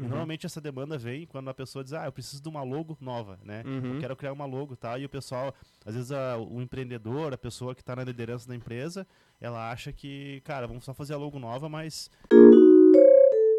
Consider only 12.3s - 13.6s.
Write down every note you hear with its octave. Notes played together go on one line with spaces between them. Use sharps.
A#3 D4 F4 G#4 A#4
D#4 F#4
C5 C#5
A4